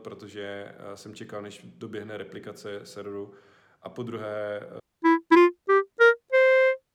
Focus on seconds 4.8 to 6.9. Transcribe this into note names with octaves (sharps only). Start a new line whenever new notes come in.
E4
E4
F4
G4
A#4
C5